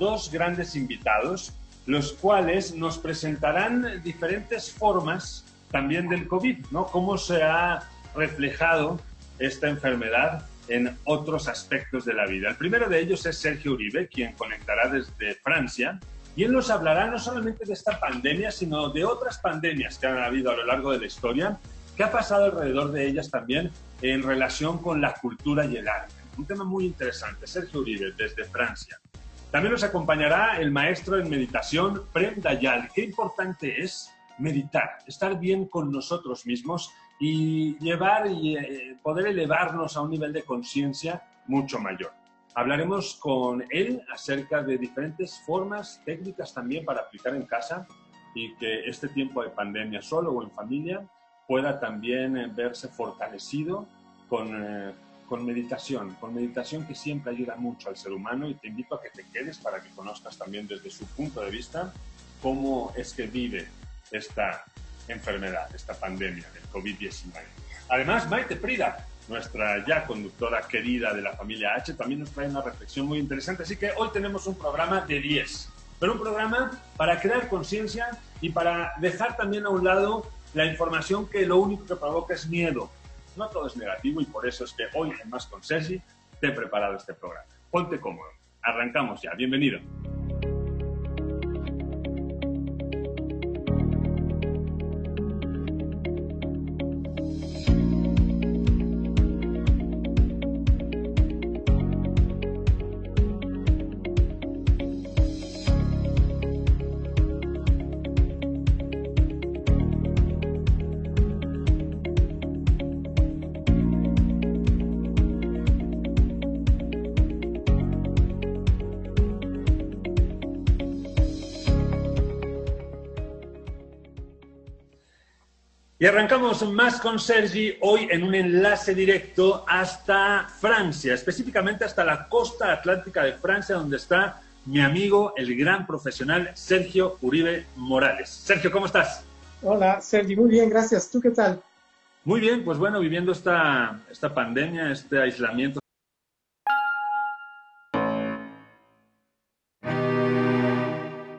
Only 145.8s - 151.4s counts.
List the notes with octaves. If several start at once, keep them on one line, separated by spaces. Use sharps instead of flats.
G#5 F6
A1
B2 D#3 D#4 G4